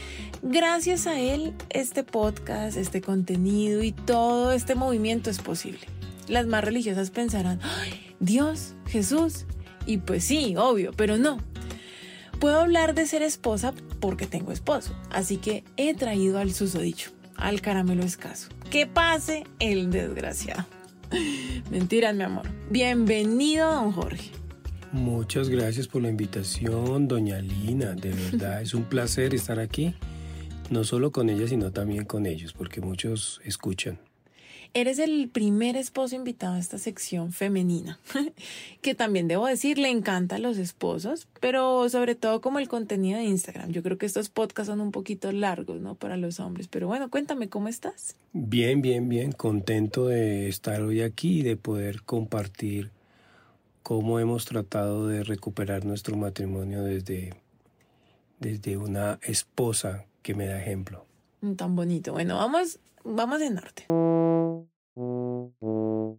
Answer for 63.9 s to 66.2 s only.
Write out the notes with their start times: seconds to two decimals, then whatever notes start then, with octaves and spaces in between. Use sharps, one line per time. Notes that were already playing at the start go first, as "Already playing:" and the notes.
Already playing: E3
64.97 B2
65.63 A2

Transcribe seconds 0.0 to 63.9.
Gracias a él, este podcast, este contenido y todo este movimiento es posible. Las más religiosas pensarán, Dios, Jesús. Y pues sí, obvio, pero no. Puedo hablar de ser esposa porque tengo esposo, así que he traído al susodicho al caramelo escaso. Que pase el desgraciado. Mentiras, mi amor. Bienvenido, don Jorge. Muchas gracias por la invitación, doña Lina. De verdad, es un placer estar aquí. No solo con ella, sino también con ellos, porque muchos escuchan. Eres el primer esposo invitado a esta sección femenina, que también debo decir le encanta a los esposos, pero sobre todo como el contenido de Instagram. Yo creo que estos podcasts son un poquito largos, ¿no? Para los hombres, pero bueno, cuéntame cómo estás. Bien, bien, bien, contento de estar hoy aquí y de poder compartir cómo hemos tratado de recuperar nuestro matrimonio desde, desde una esposa que me da ejemplo. Tan bonito. Bueno, vamos, vamos en orden.